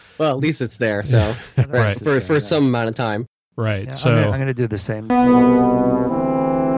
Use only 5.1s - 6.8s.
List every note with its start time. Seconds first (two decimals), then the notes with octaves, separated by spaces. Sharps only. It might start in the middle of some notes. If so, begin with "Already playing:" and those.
Already playing: B3
5.21 C2 B2
6.09 D2 C3 E3 C4